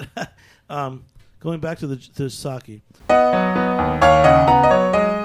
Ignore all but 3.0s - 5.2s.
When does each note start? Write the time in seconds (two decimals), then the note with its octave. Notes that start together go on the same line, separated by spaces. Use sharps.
3.09 B3 D#5 F#5
3.33 F#3
3.56 B3
3.78 D#2
4.01 D#2 C#5 F5
4.24 C#3 D#5 F#5
4.47 B3 F#5 A#5
4.63 D#5
4.70 F#3 C#5
4.93 G#3 D#5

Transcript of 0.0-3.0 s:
But um, going back to the to sake,